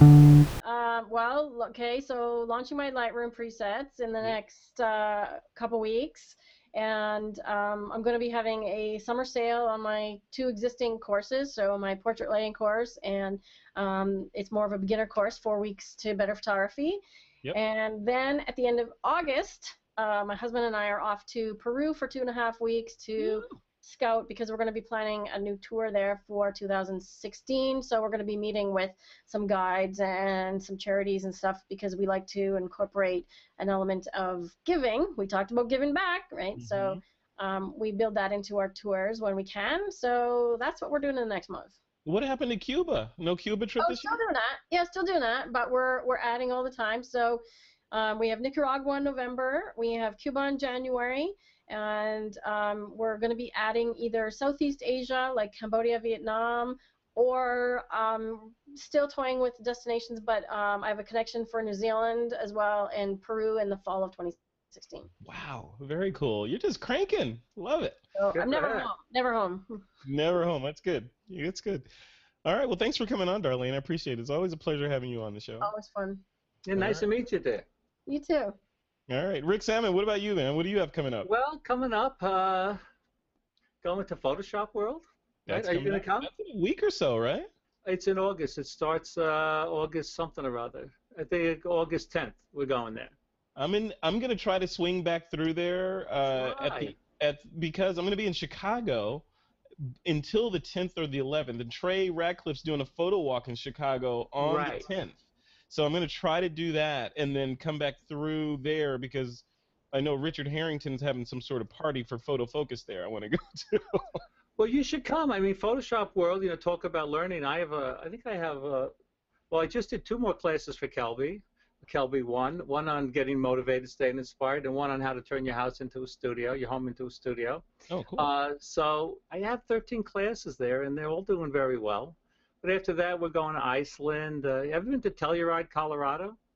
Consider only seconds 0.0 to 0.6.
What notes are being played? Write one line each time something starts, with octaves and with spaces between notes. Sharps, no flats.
D3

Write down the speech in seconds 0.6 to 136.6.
Um, well, okay, so launching my Lightroom presets in the next uh, couple weeks, and um, I'm going to be having a summer sale on my two existing courses. So my portrait lighting course, and um, it's more of a beginner course, four weeks to better photography. Yep. And then at the end of August, uh, my husband and I are off to Peru for two and a half weeks to scout because we're going to be planning a new tour there for 2016. So we're going to be meeting with some guides and some charities and stuff because we like to incorporate an element of giving. We talked about giving back, right? So um, we build that into our tours when we can. So that's what we're doing in the next month. what happened to cuba no cuba trip Oh, this year still doing that. Yeah, still doing that, but we're we're adding all the time. So um, we have Nicaragua in November, we have Cuba in January, and um, we're going to be adding either Southeast Asia, like Cambodia, Vietnam, or um, still toying with destinations. But um, I have a connection for New Zealand as well, and Peru in the fall of 2016. Wow, very cool. You're just cranking. Love it. So I'm never her. home. Never home. Never home. That's good. That's good. All right. Well, thanks for coming on, Darlene. I appreciate it. It's always a pleasure having you on the show. Always fun. Yeah, nice to meet you there. You too. All right, Rick Sammon. What about you, man? What do you have coming up? Well, coming up, uh, going to Photoshop World. Right? Are you going to come? That's in a week or so, right? It's in August. It starts uh, August something or other. I think August 10th. We're going there. I'm in. I'm gonna try to swing back through there uh, at the at because I'm gonna be in Chicago until the 10th or the 11th. And Trey Ratcliff's doing a photo walk in Chicago on Right. the 10th. So I'm gonna try to do that and then come back through there because I know Richard Harrington's having some sort of party for Photofocus there. I want to go to. Well, you should come. I mean, Photoshop World. You know, talk about learning. I have a. I think I have a. Well, I just did two more classes for Kelby. KelbyOne, one on getting motivated, staying inspired, and one on how to turn your house into a studio, your home into a studio. oh, cool. Uh, so I have 13 classes there, and they're all doing very well. But after that, we're going to Iceland. Uh, have you been to Telluride, Colorado?